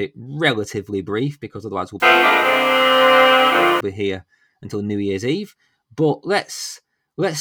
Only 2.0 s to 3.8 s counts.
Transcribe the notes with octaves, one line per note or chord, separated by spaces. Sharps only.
F3 A3 B3 C4
A#2 G#3 D4
D3 C4
G#2 D3 D#3 F3